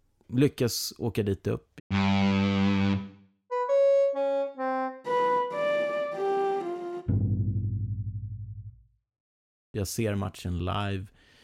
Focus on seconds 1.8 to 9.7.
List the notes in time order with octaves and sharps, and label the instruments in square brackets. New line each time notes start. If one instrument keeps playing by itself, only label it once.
[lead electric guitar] G2
[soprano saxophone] B4
C#5
C#4
C4
[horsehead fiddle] B4
D5
G4
F4
[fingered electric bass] A1 G2 B2